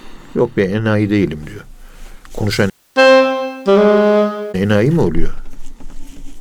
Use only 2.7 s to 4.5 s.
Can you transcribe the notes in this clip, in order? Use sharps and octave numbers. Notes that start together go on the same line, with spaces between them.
C4
G3
G#3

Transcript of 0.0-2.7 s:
Yok ben enayi değilim diyor. Konuşan